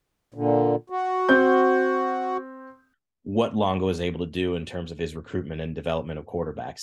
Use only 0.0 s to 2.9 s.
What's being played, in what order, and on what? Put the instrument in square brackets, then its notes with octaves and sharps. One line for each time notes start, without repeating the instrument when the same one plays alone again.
[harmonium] A#2 D3
F#4
[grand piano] C4 G6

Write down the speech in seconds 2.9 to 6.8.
what Longo is able to do in terms of his recruitment and development of quarterbacks